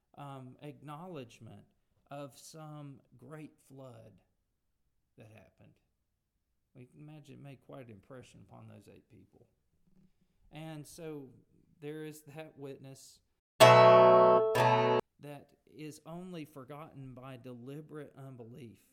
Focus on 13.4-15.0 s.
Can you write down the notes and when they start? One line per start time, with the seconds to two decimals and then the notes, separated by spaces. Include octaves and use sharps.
13.60 B2 F#3 A3 E5
14.55 B2 F#3 A3